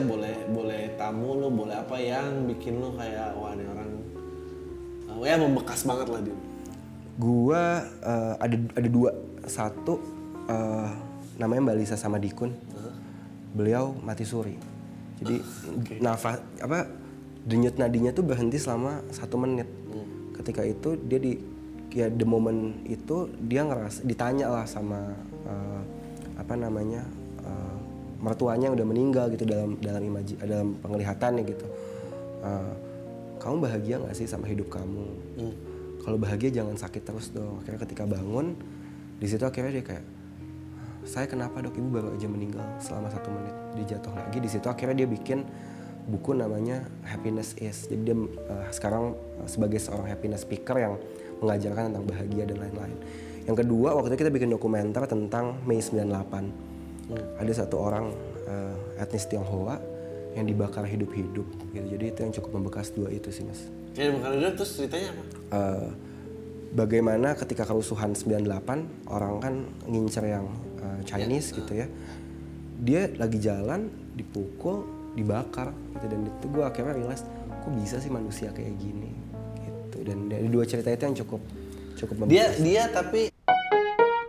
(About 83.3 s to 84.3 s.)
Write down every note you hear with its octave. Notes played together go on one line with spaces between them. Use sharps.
F#5
G#4
A#4